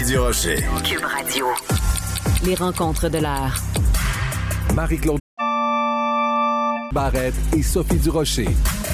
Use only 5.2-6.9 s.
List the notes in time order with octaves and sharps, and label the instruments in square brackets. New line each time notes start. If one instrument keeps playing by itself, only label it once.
[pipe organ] A#3 D5 A5 [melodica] D6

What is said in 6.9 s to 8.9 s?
Barrette et Sophie Durocher.